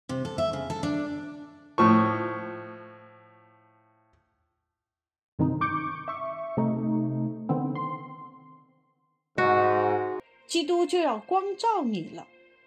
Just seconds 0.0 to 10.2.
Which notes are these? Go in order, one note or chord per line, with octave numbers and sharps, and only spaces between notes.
C3
A4
E5
C#3
A4
D4
A2 F3 C#6
G2 C3 D#3 C4 D#4
C#6 D6 G6
E5 C#6
C3 A3 D#4
D3 D#3 B3 C4
C6
G#2 F#4